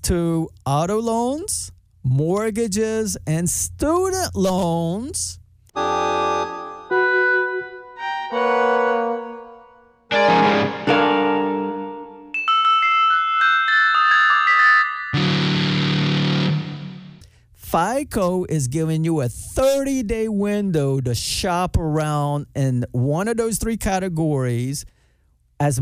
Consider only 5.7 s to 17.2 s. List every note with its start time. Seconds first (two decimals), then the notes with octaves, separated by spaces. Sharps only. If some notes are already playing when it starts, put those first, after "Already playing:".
5.76 F2 D4 G4 G#5 D#6
6.91 F#4 B4
7.98 G5 A#5
8.33 A#3 B4 C#5 F#5
10.12 G#3 D4 A#4 D5 G#5
10.28 F3 C#4 D#4
10.42 G#2 C#3 G3
10.87 G2 D4 A4 A#4 F5 G#5
12.34 E7
12.48 E6
12.65 E6
12.82 C7
13.10 F#6
13.41 G6
13.68 A6
13.95 D#6
14.11 G#6
14.30 D6
14.47 B6
14.59 A6
15.14 D3 F#3